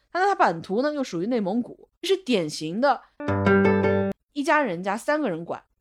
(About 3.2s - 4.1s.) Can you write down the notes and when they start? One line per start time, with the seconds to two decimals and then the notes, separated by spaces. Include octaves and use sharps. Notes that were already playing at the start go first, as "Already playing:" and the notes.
Already playing: D4
3.28 G2
3.46 G3
3.64 G2 A4
3.83 G3 A4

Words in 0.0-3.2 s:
但是它版图呢又属于内蒙古，是典型的